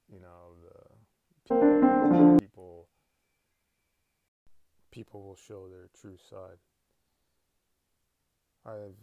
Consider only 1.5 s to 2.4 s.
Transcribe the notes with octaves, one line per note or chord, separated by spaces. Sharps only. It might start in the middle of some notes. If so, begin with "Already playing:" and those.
Already playing: A#3 C4
D4
C4
D3
F3
D3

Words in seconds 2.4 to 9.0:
people people will show their true side. I have